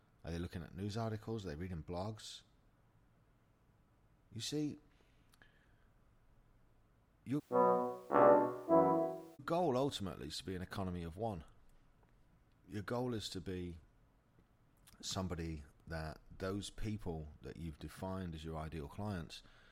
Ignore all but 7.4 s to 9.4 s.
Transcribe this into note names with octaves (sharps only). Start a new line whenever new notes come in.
B2 F#3 B3
C#2 B2 G3 D4
F#2 E3 B3 E4